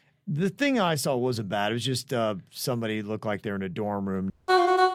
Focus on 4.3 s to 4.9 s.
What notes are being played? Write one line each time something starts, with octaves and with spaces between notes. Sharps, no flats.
F#4
F4
F#4
F#4